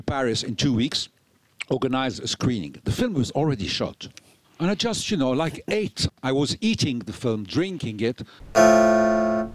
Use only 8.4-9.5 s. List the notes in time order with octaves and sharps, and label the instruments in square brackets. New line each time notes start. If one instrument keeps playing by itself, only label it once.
[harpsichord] A2 F3 A3